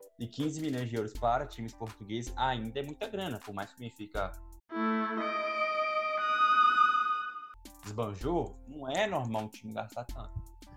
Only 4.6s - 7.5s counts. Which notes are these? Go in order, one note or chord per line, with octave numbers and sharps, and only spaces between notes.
A3 E4
D#5 D7
D#6 F#6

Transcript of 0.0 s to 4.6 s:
E 15 milhões de euros para times portugueses ainda é muita grana. Por mais que o Benfica